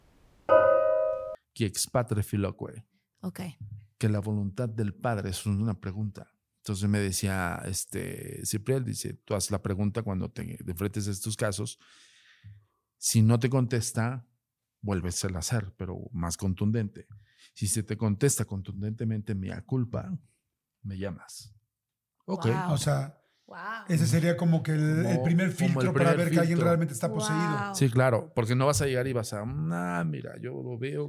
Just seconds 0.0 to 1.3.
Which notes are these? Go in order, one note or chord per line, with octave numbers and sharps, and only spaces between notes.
C5 C#5 D#5 B5 D#6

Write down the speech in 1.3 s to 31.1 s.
Qui expatre filoque, Ok. que la voluntad del Padre es una pregunta. Entonces me decía, este, Cipriel, dice, tú haz la pregunta cuando te enfrentes a estos casos. Si no te contesta, vuelves a hacer, pero más contundente. Si se te contesta contundentemente, mea culpa, me llamas. Ok. Wow. O sea, Wow. Ese sería como que el, Como- el primer el filtro para ver que alguien realmente está poseído. Wow. Sí, claro, porque no vas a llegar y vas a, ah, mira, yo lo veo